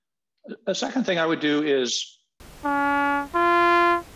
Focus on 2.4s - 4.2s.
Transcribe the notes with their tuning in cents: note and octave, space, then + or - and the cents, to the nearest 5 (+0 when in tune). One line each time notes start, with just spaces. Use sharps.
C#4 +40
F4 -20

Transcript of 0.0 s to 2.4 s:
A second thing I would do is